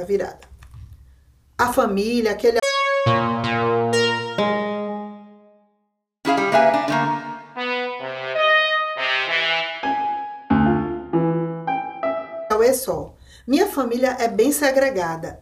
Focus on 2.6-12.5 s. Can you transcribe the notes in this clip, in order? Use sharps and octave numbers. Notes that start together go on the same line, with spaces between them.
C#5
A#2
A#2
A#4
G#3
C#4 E4 G#4 F5
G3
A#3 B4 E5 G#5
D4
D3 A3 A#3
B3
C3
D#5
C3
E3
G#5
D2
F4
E3
G5
E5